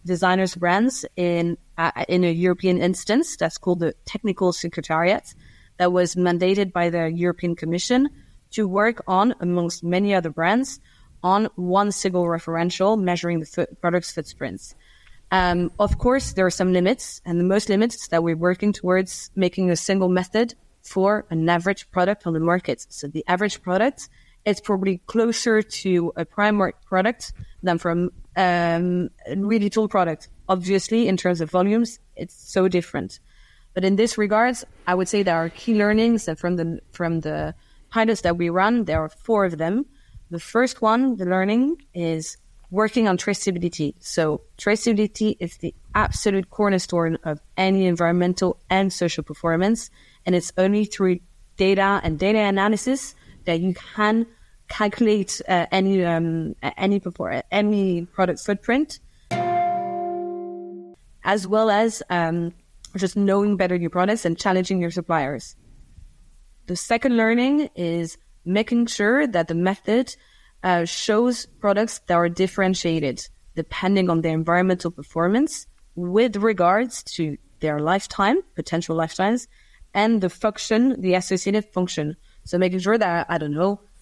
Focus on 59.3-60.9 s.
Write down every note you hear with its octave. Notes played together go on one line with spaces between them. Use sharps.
G3 F4